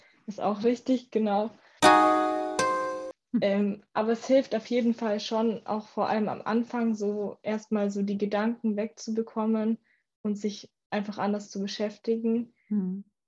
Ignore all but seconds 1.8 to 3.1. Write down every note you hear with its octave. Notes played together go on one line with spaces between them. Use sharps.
D#4 F#4 G#4
C5